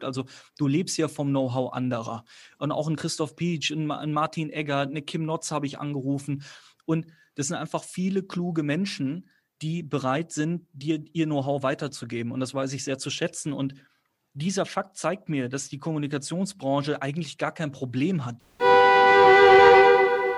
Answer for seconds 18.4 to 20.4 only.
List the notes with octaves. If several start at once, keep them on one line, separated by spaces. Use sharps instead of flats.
G4 B4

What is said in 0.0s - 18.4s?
Also du lebst ja vom Know-how anderer. Und auch ein Christoph Peach, ein Martin Egger, eine Kim Notz habe ich angerufen. Und das sind einfach viele kluge Menschen, die bereit sind, dir ihr Know-how weiterzugeben. Und das weiß ich sehr zu schätzen. Und dieser Fakt zeigt mir, dass die Kommunikationsbranche eigentlich gar kein Problem hat.